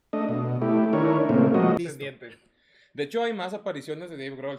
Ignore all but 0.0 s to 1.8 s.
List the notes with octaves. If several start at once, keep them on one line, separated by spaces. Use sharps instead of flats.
A3 D4 D#5
B2
A3 E4 G4
D#3 D4 E4 A#4 C#5
A#2 C#3 A3 A#3 C4
F3 F#3 G#3 A#3 F#4 D#5